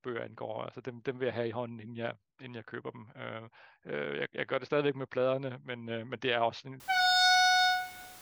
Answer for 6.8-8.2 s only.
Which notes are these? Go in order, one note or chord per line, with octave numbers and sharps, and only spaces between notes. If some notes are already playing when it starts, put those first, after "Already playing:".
F#5